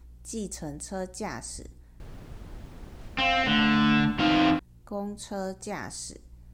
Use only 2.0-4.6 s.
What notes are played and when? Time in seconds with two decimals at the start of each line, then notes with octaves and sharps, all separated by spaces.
3.18 C4 F5
3.47 D3 A3
4.19 E2 C4 D#4 F5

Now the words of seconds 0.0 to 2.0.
计程车驾驶。